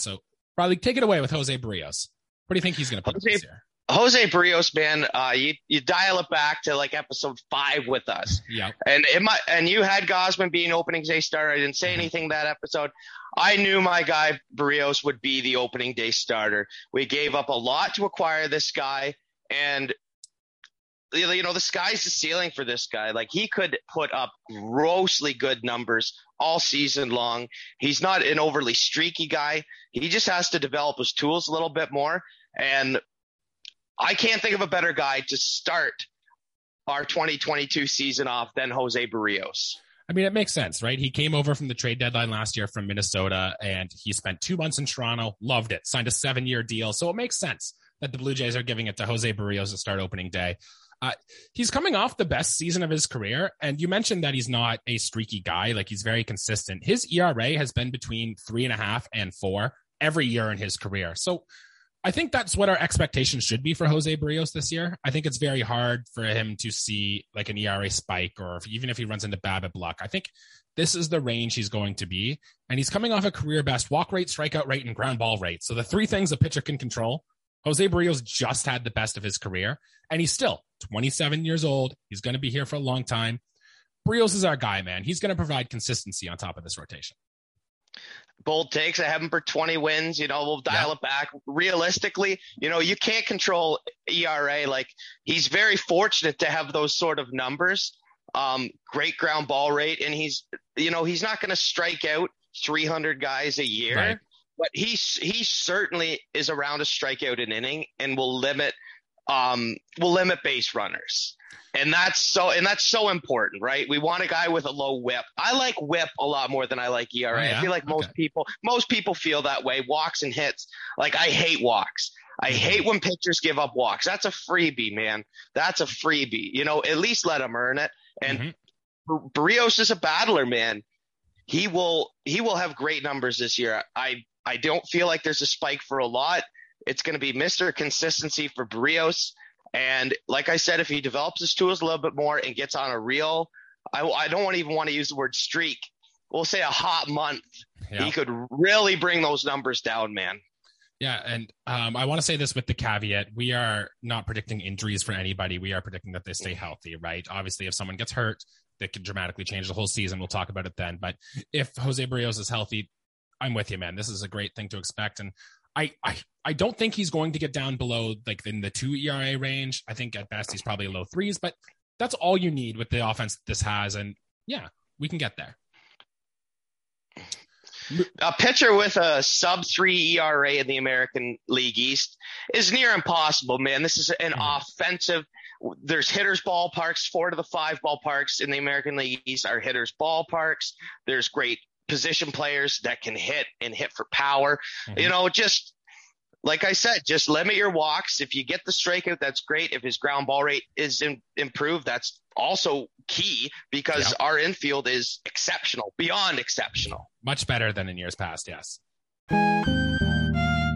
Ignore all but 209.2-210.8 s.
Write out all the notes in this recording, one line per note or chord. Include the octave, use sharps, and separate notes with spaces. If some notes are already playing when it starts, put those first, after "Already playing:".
E3 G#3 G#5
D#2 G#2 C4 G6
D#2 A2 G3
F5